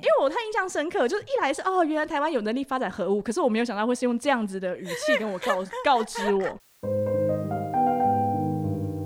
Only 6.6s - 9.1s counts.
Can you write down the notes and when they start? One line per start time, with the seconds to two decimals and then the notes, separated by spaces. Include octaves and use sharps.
6.83 G#2 C5
7.06 C5
7.14 D#3
7.29 D#5
7.43 G3
7.51 F5
7.74 B3 G5
7.86 F5
8.00 G#2 G5
8.33 D#3
8.64 G2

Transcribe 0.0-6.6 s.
因为我太印象深刻，就是一来是哦，原来台湾有能力发展核武，可是我没有想到会是用这样子的语气跟我告 告知我。